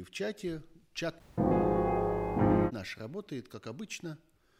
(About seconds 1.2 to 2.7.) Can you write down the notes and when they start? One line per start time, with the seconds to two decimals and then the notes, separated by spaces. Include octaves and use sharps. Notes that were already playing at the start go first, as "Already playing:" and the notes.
1.38 G#1 G#2 F3 B4
1.46 F#4
1.51 G#4
1.63 F#4
1.75 F#4
1.88 G#4
2.37 G#1 G#2 F3